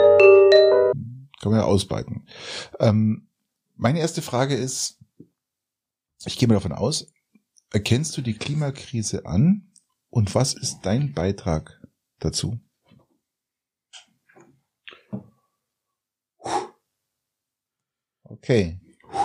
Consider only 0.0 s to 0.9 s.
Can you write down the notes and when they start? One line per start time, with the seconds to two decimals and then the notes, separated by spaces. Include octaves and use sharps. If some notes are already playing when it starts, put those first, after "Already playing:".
Already playing: G#4 A#4 D5
0.20 G4
0.52 D#5
0.71 B4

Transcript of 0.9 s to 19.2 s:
kann man ja ausbreiten. Ähm, meine erste Frage ist, ich gehe mal davon aus, erkennst du die Klimakrise an und was ist dein Beitrag dazu? Okay.